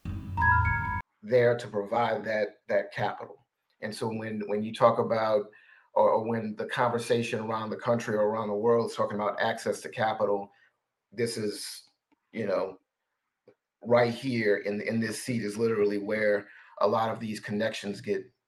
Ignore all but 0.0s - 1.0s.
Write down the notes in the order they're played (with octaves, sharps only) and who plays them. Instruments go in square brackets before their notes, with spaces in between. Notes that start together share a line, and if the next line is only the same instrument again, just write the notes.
[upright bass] F#2 E4
[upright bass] E2 A2 [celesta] A#5 B5 G#6
[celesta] F6
[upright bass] D3 [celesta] C#7
[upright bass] G1